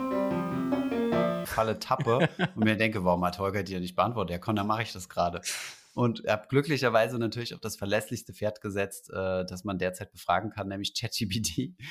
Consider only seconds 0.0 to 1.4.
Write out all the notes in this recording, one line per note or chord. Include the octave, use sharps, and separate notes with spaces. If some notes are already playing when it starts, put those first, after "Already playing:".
Already playing: C4
G3
F3
C3
C#4
A#3
F3 D5 E5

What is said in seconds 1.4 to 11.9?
Falle tappe und mir denke, warum hat Holger die ja nicht beantwortet? Ja, komm, dann mache ich das gerade. Und habe glücklicherweise natürlich auf das verlässlichste Pferd gesetzt, äh, das man derzeit befragen kann, nämlich ChatGPT.